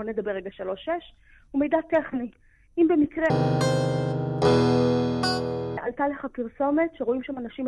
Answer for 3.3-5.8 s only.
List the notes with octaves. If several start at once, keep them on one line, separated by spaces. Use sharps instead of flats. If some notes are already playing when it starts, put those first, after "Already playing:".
Already playing: E2 C3 D#3
C5
E2 B2
F#4